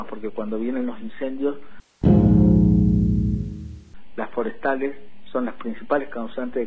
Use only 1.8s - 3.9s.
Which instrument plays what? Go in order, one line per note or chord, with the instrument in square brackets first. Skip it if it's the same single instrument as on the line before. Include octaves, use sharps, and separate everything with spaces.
[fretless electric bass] A#1 D#2 G#2 F3